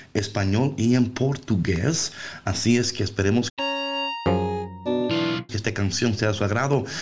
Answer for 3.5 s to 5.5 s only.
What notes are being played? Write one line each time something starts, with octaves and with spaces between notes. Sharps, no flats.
C#4 A#5
F#2 F3 G#4
B2 D4
B1 E3 F4